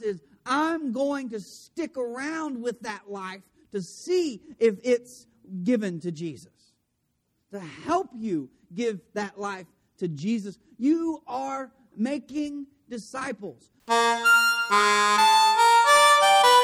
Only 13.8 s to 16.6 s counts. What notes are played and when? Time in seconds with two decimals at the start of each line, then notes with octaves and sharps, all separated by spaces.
13.90 A#3
14.25 F6
14.72 G#3
15.18 A5
15.57 A#4
15.87 D5
16.22 G5
16.44 B4